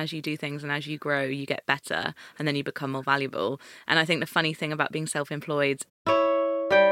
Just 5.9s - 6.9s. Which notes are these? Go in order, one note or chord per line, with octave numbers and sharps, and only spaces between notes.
E4 C#5
G3 G5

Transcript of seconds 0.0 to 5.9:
as you do things and as you grow, you get better and then you become more valuable. And I think the funny thing about being self-employed